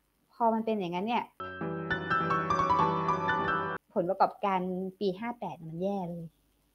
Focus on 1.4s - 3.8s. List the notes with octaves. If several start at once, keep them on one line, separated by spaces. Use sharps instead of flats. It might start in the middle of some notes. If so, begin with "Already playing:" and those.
Already playing: F#2 E6 G6
E3 G3
F#2 F#6 A6
E6 G6
E3 G3
C#6 E6
F#2 D6
C#6
B5
E3 G3 A5 C#6
F#2 B5 D6
F#6 A6
E3 G3
A6
E6 G6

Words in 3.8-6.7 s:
ผลประกอบการปีห้าแปดมันแย่เลย